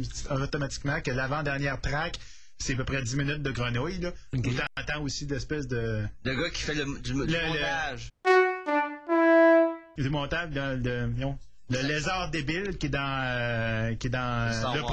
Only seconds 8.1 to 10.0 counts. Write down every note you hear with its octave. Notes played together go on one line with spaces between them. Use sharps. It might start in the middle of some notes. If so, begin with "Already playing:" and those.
F#4
D4
E4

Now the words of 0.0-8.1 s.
automatiquement que l'avant-dernière track, c'est à peu près 10 minutes de grenouilles, là. Ok. Où t'entends aussi d'espèces de... Le gars qui fait le, du, du le, montage.